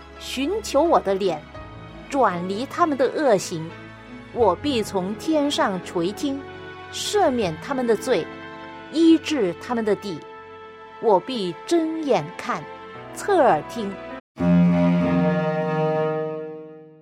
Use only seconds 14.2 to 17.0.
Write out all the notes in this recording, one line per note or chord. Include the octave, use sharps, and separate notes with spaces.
F2 F3
F2 F3
D#3
D#3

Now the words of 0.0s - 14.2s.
寻求我的脸，转离他们的恶行，我必从天上垂听，赦免他们的罪，医治他们的地。我必睁眼看，侧耳听，